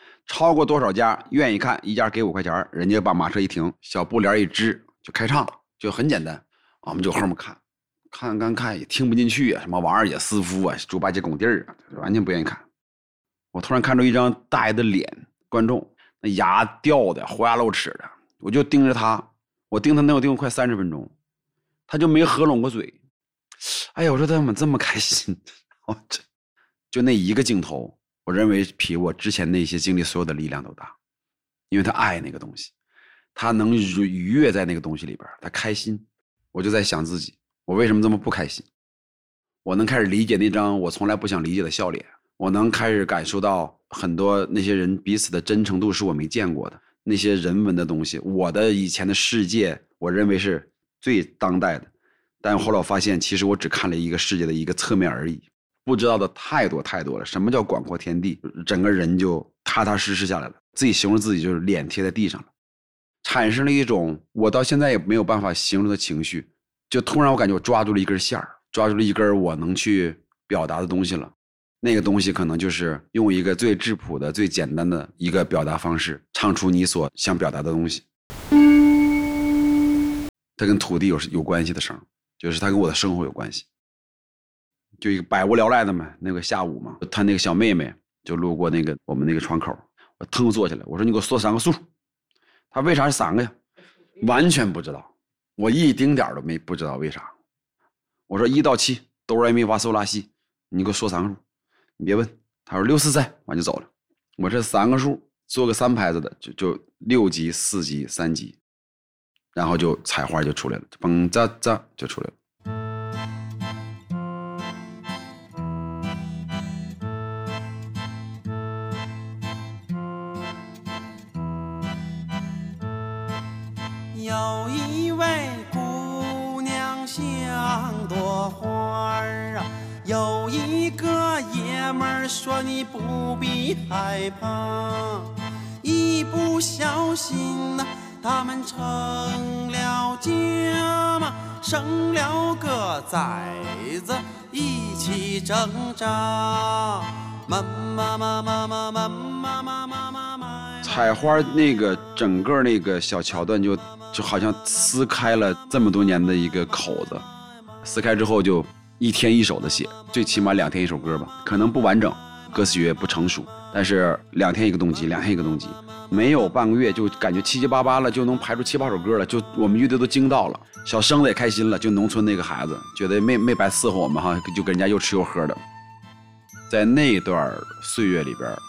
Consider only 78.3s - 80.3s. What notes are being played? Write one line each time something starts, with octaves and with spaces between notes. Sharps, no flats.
D4 C#7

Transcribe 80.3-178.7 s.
它跟土地有有关系的声，就是它跟我的生活有关系。就一个百无聊赖的嘛，那个下午嘛，他那个小妹妹就路过那个我们那个窗口，我腾坐起来，我说你给我说三个数，他为啥是三个呀？完全不知道，我一丁点都没不知道为啥。我说一到七哆来咪发嗦拉西，你给我说三个数，你别问。他说六四三，完就走了。我这三个数做个三拍子的，就就六级、四级、三级，然后就彩花就出来了，嘣喳喳就出来了。说你不必害怕，一不小心呐，他们成了家嘛，生了个崽子，一起挣扎。妈妈妈妈妈妈妈妈妈妈妈。采花那个整个那个小桥段就就好像撕开了这么多年的一个口子，撕开之后就一天一首的写，最起码两天一首歌吧，可能不完整。歌词也不成熟，但是两天一个动机，两天一个动机，没有半个月就感觉七七八八了，就能排出七八首歌了，就我们乐队都惊到了，小生子也开心了，就农村那个孩子觉得没没白伺候我们哈，就跟人家又吃又喝的。在那段岁月里边，